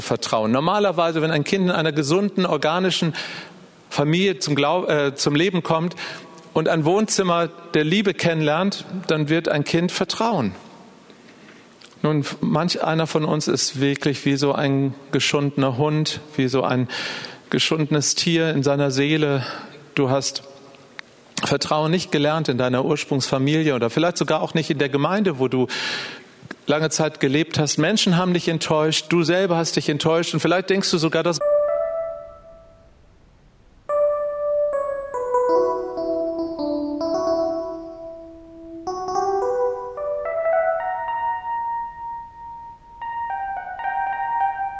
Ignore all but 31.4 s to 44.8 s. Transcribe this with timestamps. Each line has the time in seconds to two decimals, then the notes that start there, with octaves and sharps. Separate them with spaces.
31.41 D5
31.68 E5
33.89 D5
34.73 C#5
35.14 B4
35.34 B4
35.49 E4
35.55 F#4
35.97 E4
36.39 E4
36.59 D4
37.01 E4
37.14 F#4
37.27 E4
38.87 F#4
39.08 F#4
39.15 G4
39.42 B4
39.97 D5
40.25 E5
40.45 E5
40.53 F#5
40.80 A#5
41.08 A#5
43.02 A#5
43.30 G5
43.57 F#5
43.79 A#5
43.84 G5
44.07 G5
44.13 A#5
44.40 G5